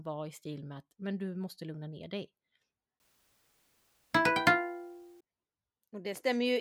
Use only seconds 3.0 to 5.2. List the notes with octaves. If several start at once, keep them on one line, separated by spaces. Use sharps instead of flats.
E4
B4
G5
F4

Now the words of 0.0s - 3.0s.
var i stil med att, men du måste lugna ner dig.